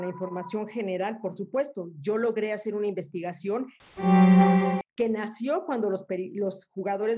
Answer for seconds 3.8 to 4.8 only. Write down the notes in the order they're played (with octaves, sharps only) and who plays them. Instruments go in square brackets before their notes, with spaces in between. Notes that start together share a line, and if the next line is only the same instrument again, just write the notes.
[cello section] F#3 G3 G4 C5